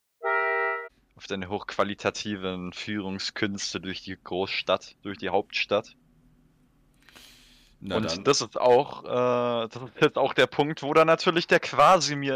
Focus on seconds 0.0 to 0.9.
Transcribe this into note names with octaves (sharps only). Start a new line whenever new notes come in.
G4 A#4 E5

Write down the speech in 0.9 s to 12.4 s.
auf deine hochqualitativen Führungskünste durch die Großstadt, durch die Hauptstadt. Na Und dann. das ist auch, äh, das ist jetzt auch der Punkt, wo dann natürlich der Quasimir